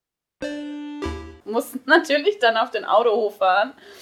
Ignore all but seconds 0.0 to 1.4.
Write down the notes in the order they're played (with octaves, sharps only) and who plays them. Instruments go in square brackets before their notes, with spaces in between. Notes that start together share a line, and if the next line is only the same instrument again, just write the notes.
[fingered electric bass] D4 [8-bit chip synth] C5 D5
[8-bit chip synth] D#2 E4 G4